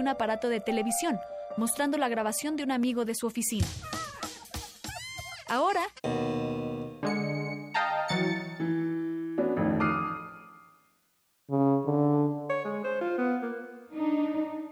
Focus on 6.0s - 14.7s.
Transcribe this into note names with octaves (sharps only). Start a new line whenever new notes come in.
D#2 B2
D3 G#3 C#7
D#5 F5 G5 A5 A#5
E3 F#3 A6 C#7
E3
B3 C#4 D4 F#4
A1 F2 D#3
D6 D#6 F6 F#6 C7 D#7
C#3
D3
C#5
G#3
C5
F4
B3
A#3
D4 D#4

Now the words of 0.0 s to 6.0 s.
un aparato de televisión, mostrando la grabación de un amigo de su oficina. Ahora,